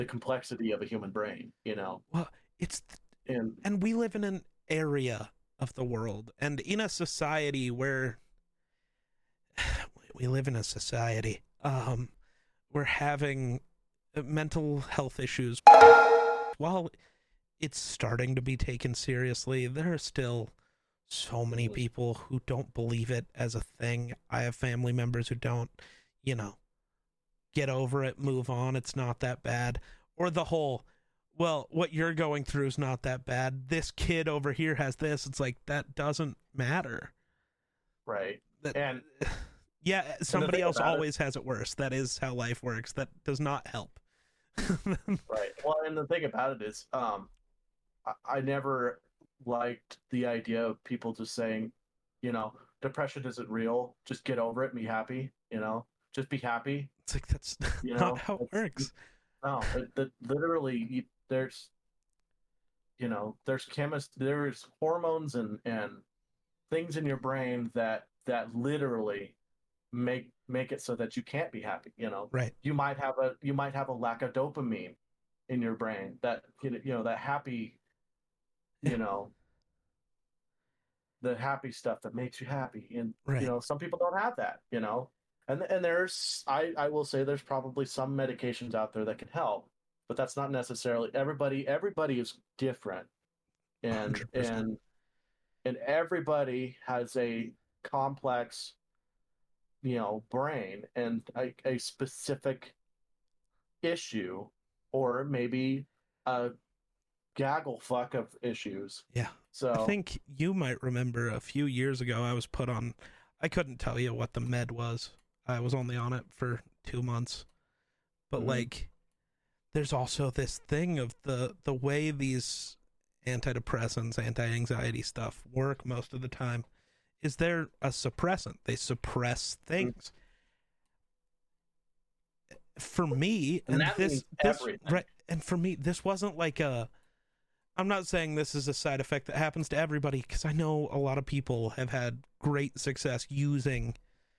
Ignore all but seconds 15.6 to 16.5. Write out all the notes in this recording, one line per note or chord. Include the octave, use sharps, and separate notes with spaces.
G#5
E5
A#4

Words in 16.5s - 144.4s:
While it's starting to be taken seriously there are still so many people who don't believe it as a thing. I have family members who don't you know get over it move on. It's not that bad or the whole well, what you're going through is not that bad. This kid over here has this. It's like that doesn't matter. right. That, And yeah, somebody else about it- always has it worse. That is how life works. That does not help. Right. Well, and the thing about it is, um, I, I never liked the idea of people just saying, you know, depression isn't real. Just get over it and be happy. You know, just be happy. it's like that's You not know, how it works. No, it, that literally, you, there's, you know, there's chemist, there's hormones and and things in your brain that that literally make make it so that you can't be happy. You know, Right. you might have a you might have a lack of dopamine in your brain that you know, you know that happy you know the happy stuff that makes you happy and Right. you know some people don't have that you know and and there's I I will say there's probably some medications out there that can help but that's not necessarily everybody everybody is different and 100%. and and everybody has a complex you know brain and a, a specific issue or maybe a gaggle fuck of issues Yeah. so I think you might remember a few years ago I was put on I couldn't tell you what the med was. I was only on it for 2 months. But Mhm. like there's also this thing of the the way these antidepressants, anti-anxiety stuff work most of the time is they're a suppressant. They suppress things. For me, And and, this, this right, and for me, this wasn't like a. I'm not saying this is a side effect that happens to everybody because I know a lot of people have had great success using